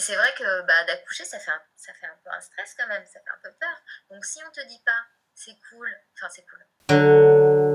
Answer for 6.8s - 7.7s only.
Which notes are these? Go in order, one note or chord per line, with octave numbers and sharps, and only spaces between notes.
D3 F#3